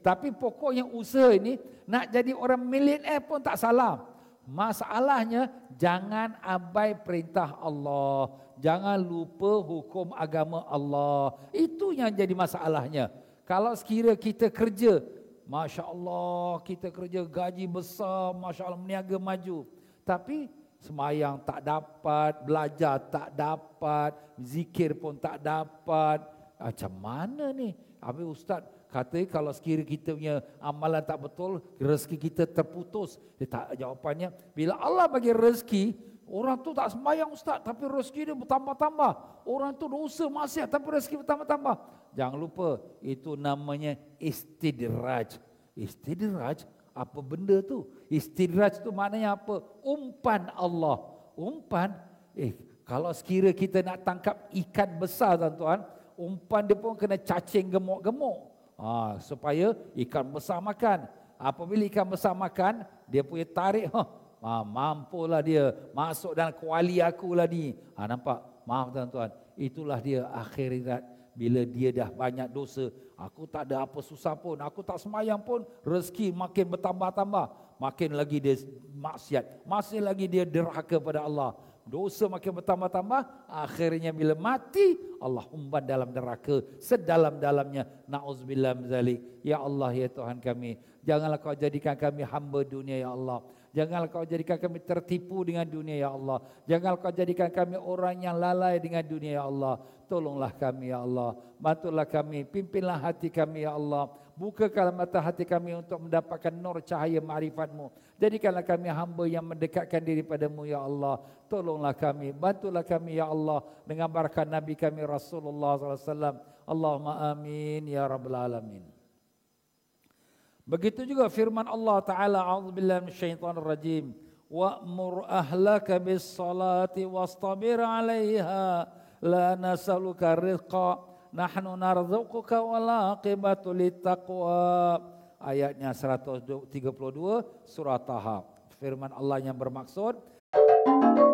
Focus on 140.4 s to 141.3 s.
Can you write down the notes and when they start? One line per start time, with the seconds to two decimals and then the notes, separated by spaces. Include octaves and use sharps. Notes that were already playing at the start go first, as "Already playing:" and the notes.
140.53 G#4 A4 C5 D5 D#5 F#5
140.68 F5 F#5
140.86 C4 C#4 G#4 G5
141.02 A#3 D#4 F#4 D#5 F5
141.16 C5 D5 C#6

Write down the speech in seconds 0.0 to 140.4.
Tapi pokoknya usaha ini, nak jadi orang millionaire pun tak salah. Masalahnya, jangan abai perintah Allah. Jangan lupa hukum agama Allah. Itu yang jadi masalahnya. Kalau sekiranya kita kerja, Masya Allah kita kerja gaji besar, Masya Allah meniaga maju. Tapi semayang tak dapat, belajar tak dapat, zikir pun tak dapat. Macam mana ni? Habis Ustaz kata kalau sekiranya kita punya amalan tak betul, rezeki kita terputus. Dia tak jawapannya, bila Allah bagi rezeki, orang tu tak semayang Ustaz tapi rezeki dia bertambah-tambah. Orang tu dosa masih tapi rezeki bertambah-tambah. Jangan lupa itu namanya istidraj. Istidraj apa benda tu? Istidraj tu maknanya apa? Umpan Allah. Umpan eh kalau sekira kita nak tangkap ikan besar tuan-tuan, umpan dia pun kena cacing gemuk-gemuk. Ha, supaya ikan besar makan. Apabila ikan besar makan, dia punya tarik, ha, ha, mampulah dia masuk dalam kuali aku lah ni. Ha, nampak? Maaf tuan-tuan, itulah dia akhirat bila dia dah banyak dosa, aku tak ada apa susah pun, aku tak semayang pun, rezeki makin bertambah-tambah, makin lagi dia maksiat, masih lagi dia derhaka pada Allah. Dosa makin bertambah-tambah, akhirnya bila mati, Allah umpan dalam neraka sedalam-dalamnya. Na'udzubillah mzalik. Ya Allah, ya Tuhan kami. Janganlah kau jadikan kami hamba dunia, ya Allah. Janganlah kau jadikan kami tertipu dengan dunia ya Allah. Janganlah kau jadikan kami orang yang lalai dengan dunia ya Allah. Tolonglah kami ya Allah. Bantulah kami. Pimpinlah hati kami ya Allah. Bukakanlah mata hati kami untuk mendapatkan nur cahaya ma'rifatmu. Jadikanlah kami hamba yang mendekatkan diri padamu ya Allah. Tolonglah kami. Bantulah kami ya Allah. Dengan barakat Nabi kami Rasulullah SAW. Allahumma amin ya Rabbal Alamin. Begitu juga firman Allah Taala a'udzubillahi minasyaitonir rajim wa'mur ahlaka bis salati wastabir 'alaiha. La nas'aluka rizqa. Nahnu narzuquka wal aqibatu littaqwa. Ayatnya 132 surah Taha firman Allah yang bermaksud